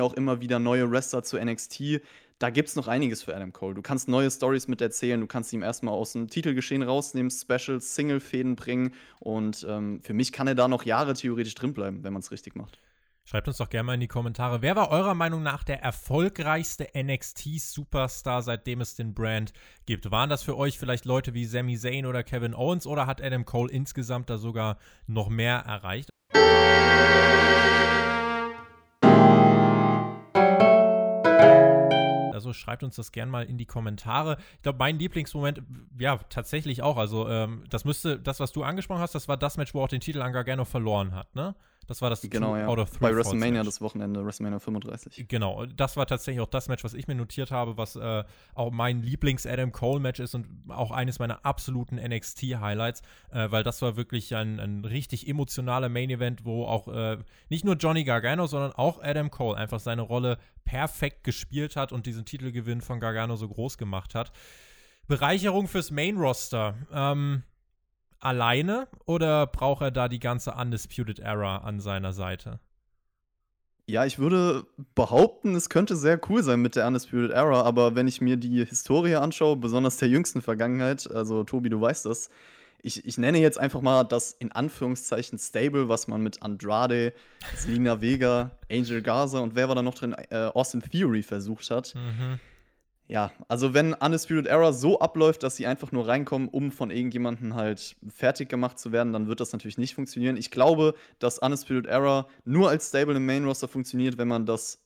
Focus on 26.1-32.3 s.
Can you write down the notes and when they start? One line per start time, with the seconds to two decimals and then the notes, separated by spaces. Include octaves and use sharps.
26.35 E2 A#3 G4 A4 C#5
29.02 A#2 D#3 F#3 G#3 E4 G4
30.35 F#3 G3
30.60 A3
31.24 E4 B4
31.39 C#3 E3
31.91 G5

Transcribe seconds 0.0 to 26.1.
auch immer wieder neue Wrestler zu NXT, da gibt es noch einiges für Adam Cole. Du kannst neue Stories mit erzählen, du kannst ihm erstmal aus dem Titelgeschehen rausnehmen, Specials, Single-Fäden bringen und ähm, für mich kann er da noch Jahre theoretisch drinbleiben, wenn man es richtig macht. Schreibt uns doch gerne mal in die Kommentare, wer war eurer Meinung nach der erfolgreichste NXT-Superstar, seitdem es den Brand gibt? Waren das für euch vielleicht Leute wie Sami Zayn oder Kevin Owens oder hat Adam Cole insgesamt da sogar noch mehr erreicht?